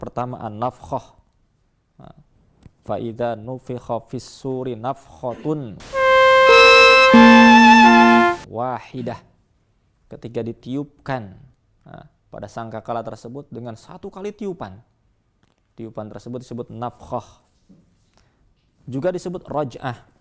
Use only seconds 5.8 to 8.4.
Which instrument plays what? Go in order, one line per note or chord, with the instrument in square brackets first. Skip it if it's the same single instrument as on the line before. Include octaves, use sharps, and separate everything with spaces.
[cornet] C5
[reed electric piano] A#4 [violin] E6
[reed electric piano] A#3 [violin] A5
[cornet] F4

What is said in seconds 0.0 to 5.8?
yang pertama an-nafkhah. Fa'idha nufikha fis suri nafkhatun